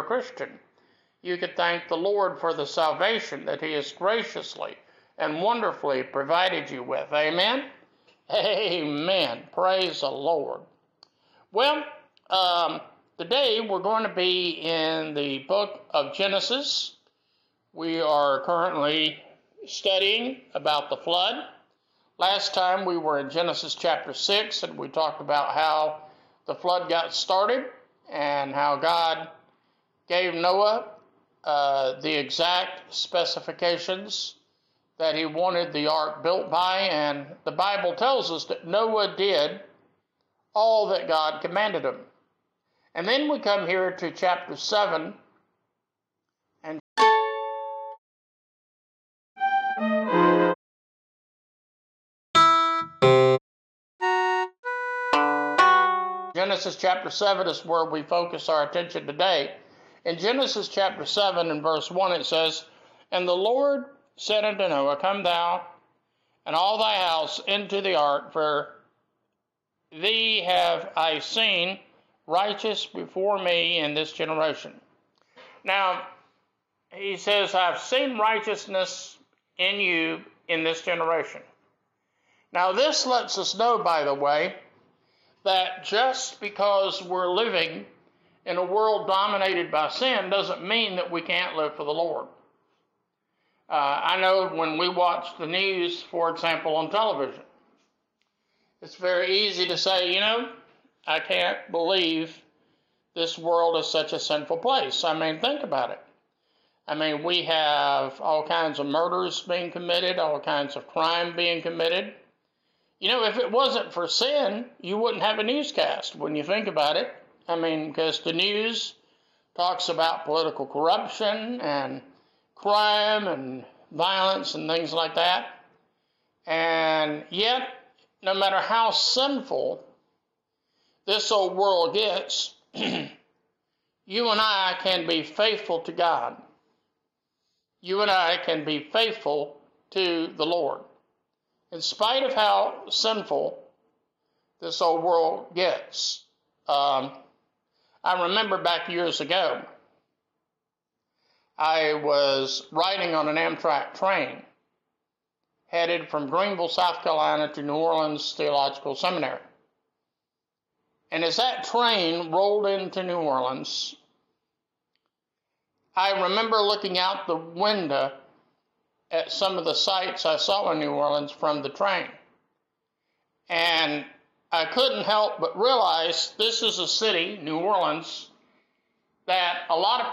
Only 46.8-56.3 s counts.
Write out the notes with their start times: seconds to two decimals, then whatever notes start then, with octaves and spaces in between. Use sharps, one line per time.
46.98 A4 C#5 A5
49.39 G5
49.76 A3 D#5
50.06 F3 D#4 G#4 B4 C5
52.35 E4
53.02 C3
54.02 F#4 A#5
54.65 B4
55.13 D3
55.58 G3 F#4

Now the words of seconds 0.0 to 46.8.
Christian, you can thank the Lord for the salvation that He has graciously and wonderfully provided you with. Amen. Amen. Praise the Lord. Well, um, Today we're going to be in the book of Genesis. We are currently studying about the flood. Last time we were in Genesis chapter 6 and we talked about how the flood got started and how God gave Noah uh, the exact specifications that he wanted the ark built by. And the Bible tells us that Noah did all that God commanded him. And then we come here to chapter 7. And